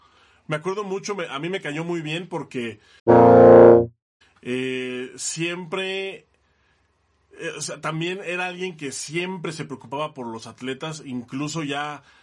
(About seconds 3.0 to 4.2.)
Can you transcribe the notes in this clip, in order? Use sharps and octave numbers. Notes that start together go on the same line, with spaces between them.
F2 A#2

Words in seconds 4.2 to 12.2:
eh, siempre. eh, o sea, también era alguien que siempre se preocupaba por los atletas, incluso ya.